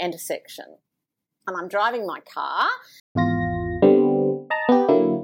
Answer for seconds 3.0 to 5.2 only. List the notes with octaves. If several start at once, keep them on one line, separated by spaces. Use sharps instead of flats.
G#1 E2 F4 A#6
D3 G3 B3 C4
D#5 A5 A#5
B3 G4
D3 F#3 A#3 E4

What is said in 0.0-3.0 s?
intersection and I'm driving my car